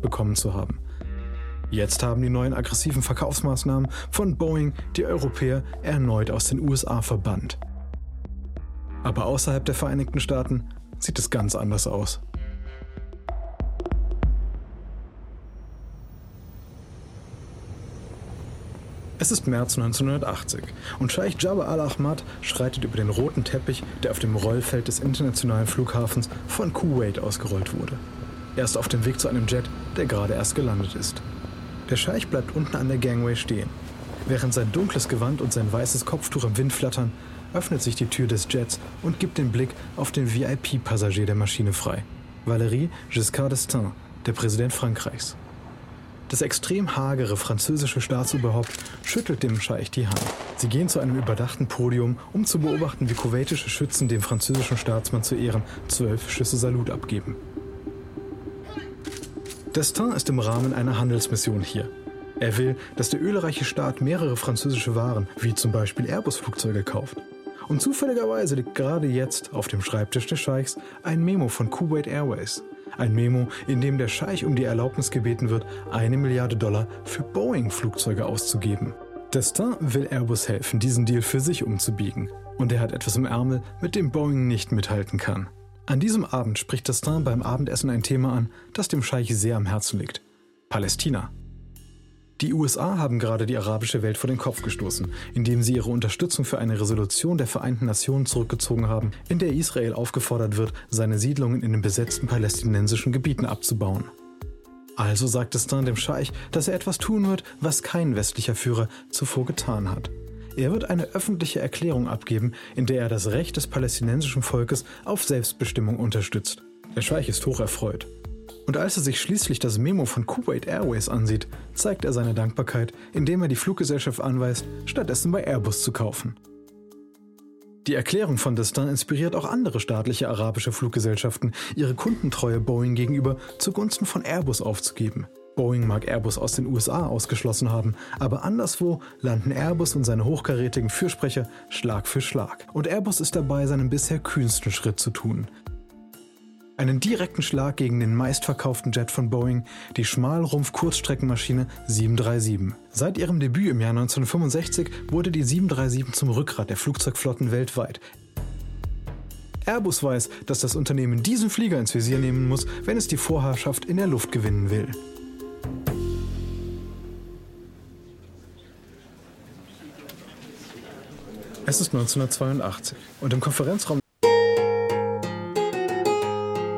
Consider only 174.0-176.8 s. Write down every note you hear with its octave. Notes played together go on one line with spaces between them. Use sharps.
G#2 A#4
G#2
G#2
F3
F3 G#4
F#4
G#2 F#4
G#4
G#2
F3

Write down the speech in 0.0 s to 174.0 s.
bekommen zu haben. Jetzt haben die neuen aggressiven Verkaufsmaßnahmen von Boeing die Europäer erneut aus den USA verbannt. Aber außerhalb der Vereinigten Staaten sieht es ganz anders aus. Es ist März 1980 und Scheich Jabba al-Ahmad schreitet über den roten Teppich, der auf dem Rollfeld des internationalen Flughafens von Kuwait ausgerollt wurde. Er ist auf dem Weg zu einem Jet, der gerade erst gelandet ist. Der Scheich bleibt unten an der Gangway stehen. Während sein dunkles Gewand und sein weißes Kopftuch im Wind flattern, öffnet sich die Tür des Jets und gibt den Blick auf den VIP-Passagier der Maschine frei. Valéry Giscard d'Estaing, der Präsident Frankreichs. Das extrem hagere französische Staatsoberhaupt schüttelt dem Scheich die Hand. Sie gehen zu einem überdachten Podium, um zu beobachten, wie kuwaitische Schützen dem französischen Staatsmann zu Ehren zwölf Schüsse Salut abgeben. Destin ist im Rahmen einer Handelsmission hier. Er will, dass der ölreiche Staat mehrere französische Waren, wie zum Beispiel Airbus-Flugzeuge, kauft. Und zufälligerweise liegt gerade jetzt auf dem Schreibtisch des Scheichs ein Memo von Kuwait Airways. Ein Memo, in dem der Scheich um die Erlaubnis gebeten wird, eine Milliarde Dollar für Boeing-Flugzeuge auszugeben. Destin will Airbus helfen, diesen Deal für sich umzubiegen. Und er hat etwas im Ärmel, mit dem Boeing nicht mithalten kann. An diesem Abend spricht Destin beim Abendessen ein Thema an, das dem Scheich sehr am Herzen liegt. Palästina. Die USA haben gerade die arabische Welt vor den Kopf gestoßen, indem sie ihre Unterstützung für eine Resolution der Vereinten Nationen zurückgezogen haben, in der Israel aufgefordert wird, seine Siedlungen in den besetzten palästinensischen Gebieten abzubauen. Also sagt es dann dem Scheich, dass er etwas tun wird, was kein westlicher Führer zuvor getan hat. Er wird eine öffentliche Erklärung abgeben, in der er das Recht des palästinensischen Volkes auf Selbstbestimmung unterstützt. Der Scheich ist hoch erfreut. Und als er sich schließlich das Memo von Kuwait Airways ansieht, zeigt er seine Dankbarkeit, indem er die Fluggesellschaft anweist, stattdessen bei Airbus zu kaufen. Die Erklärung von Destin inspiriert auch andere staatliche arabische Fluggesellschaften, ihre Kundentreue Boeing gegenüber zugunsten von Airbus aufzugeben. Boeing mag Airbus aus den USA ausgeschlossen haben, aber anderswo landen Airbus und seine hochkarätigen Fürsprecher Schlag für Schlag. Und Airbus ist dabei, seinen bisher kühnsten Schritt zu tun. Einen direkten Schlag gegen den meistverkauften Jet von Boeing, die Schmalrumpf-Kurzstreckenmaschine 737. Seit ihrem Debüt im Jahr 1965 wurde die 737 zum Rückgrat der Flugzeugflotten weltweit. Airbus weiß, dass das Unternehmen diesen Flieger ins Visier nehmen muss, wenn es die Vorherrschaft in der Luft gewinnen will. Es ist 1982 und im Konferenzraum